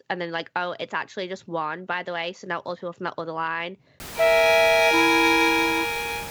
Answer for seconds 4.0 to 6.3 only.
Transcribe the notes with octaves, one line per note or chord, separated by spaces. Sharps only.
A#4 E5 G#5
E4